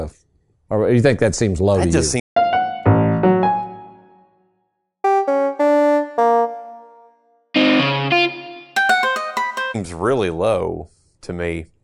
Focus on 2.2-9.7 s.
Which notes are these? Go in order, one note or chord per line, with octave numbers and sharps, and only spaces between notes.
F5
F#5
A1
F#3
G#5
G4
C#4
D4
A#3
C4 D#4
C#3
F4
G5
F#5
C5
D#5
B5
C5